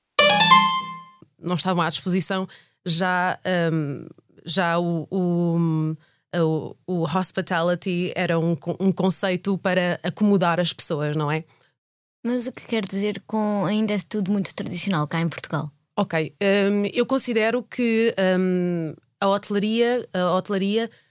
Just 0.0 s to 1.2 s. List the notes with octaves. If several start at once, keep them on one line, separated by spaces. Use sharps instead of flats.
D5
G#5
A5
C6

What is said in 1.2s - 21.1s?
não estavam à disposição já já o, o, o, o, hospitality era um, um conceito para acomodar as pessoas, não é? Mas o que quer dizer com ainda é tudo muito tradicional cá em Portugal? Ok, hum, eu considero que hum, a hotelaria, a hotelaria